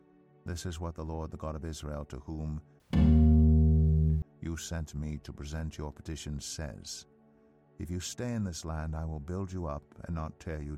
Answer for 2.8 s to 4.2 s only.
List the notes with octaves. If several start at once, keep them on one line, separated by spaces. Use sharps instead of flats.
D#2 A#3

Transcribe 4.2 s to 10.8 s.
you sent me to present your petition, says If you stay in this land, I will build you up and not tear you